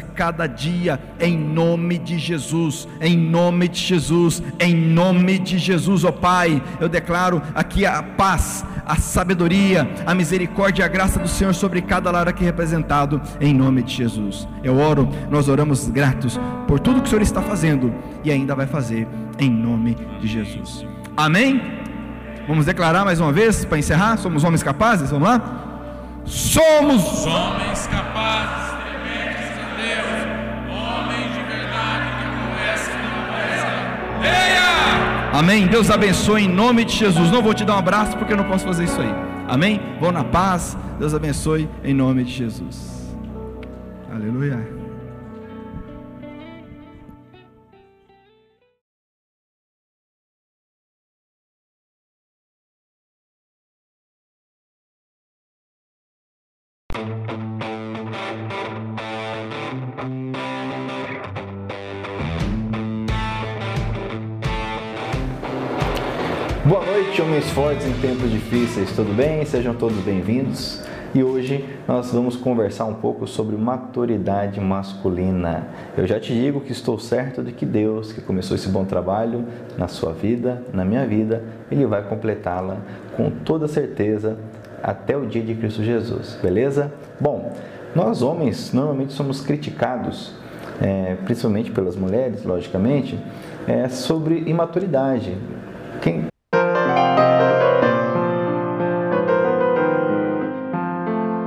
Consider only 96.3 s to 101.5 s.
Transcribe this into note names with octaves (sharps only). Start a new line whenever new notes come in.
F3 A#4 C5
C5 D5
C3 F#5
F5 G5
C3 D#5 F5
A#4 C5
C3
B4 C#5
A#2 C5 D5
F3
D4
F3
G#2 B4 C#5
A#4 C5
B3 A#4
B4
D#3 A#4 C5
G#2
C4
F3
A3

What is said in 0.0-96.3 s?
cada dia, em nome de Jesus, em nome de Jesus, em nome de Jesus, ó Pai, eu declaro aqui a paz, a sabedoria, a misericórdia e a graça do Senhor sobre cada lar aqui representado, em nome de Jesus. Eu oro, nós oramos gratos por tudo que o Senhor está fazendo e ainda vai fazer, em nome de Jesus. Amém? Vamos declarar mais uma vez para encerrar? Somos homens capazes? Vamos lá? Somos homens capazes, tementes a Deus, homens de verdade que aborrecem a! Amém. Deus abençoe em nome de Jesus. Não vou te dar um abraço porque eu não posso fazer isso aí. Amém? Vou na paz. Deus abençoe em nome de Jesus. Aleluia. Noite, homens fortes em tempos difíceis, tudo bem? Sejam todos bem-vindos. E hoje nós vamos conversar um pouco sobre maturidade masculina. Eu já te digo que estou certo de que Deus, que começou esse bom trabalho na sua vida, na minha vida, Ele vai completá-la com toda certeza até o dia de Cristo Jesus, beleza? Bom, nós homens normalmente somos criticados, é, principalmente pelas mulheres, logicamente, é, sobre imaturidade. Quem,